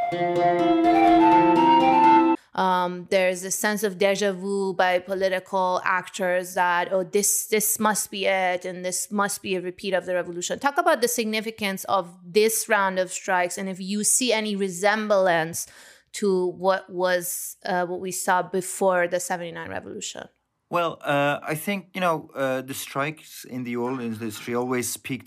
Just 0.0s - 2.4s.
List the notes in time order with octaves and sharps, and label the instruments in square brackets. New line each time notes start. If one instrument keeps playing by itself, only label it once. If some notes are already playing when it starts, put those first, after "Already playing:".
Already playing: [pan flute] F5
[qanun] F3
F3
E4
[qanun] A4 [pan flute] F5
[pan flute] G5
[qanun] E4 [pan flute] F5
[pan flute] A5
[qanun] F3
[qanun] C4 [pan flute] A#5
[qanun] C4 [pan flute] G5
[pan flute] A5
[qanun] E4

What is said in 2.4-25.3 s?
um, there's a sense of deja vu by political actors that oh this this must be it and this must be a repeat of the revolution. Talk about the significance of this round of strikes and if you see any resemblance to what was uh, what we saw before the 79 revolution. Well, uh, I think you know uh, the strikes in the oil industry always speak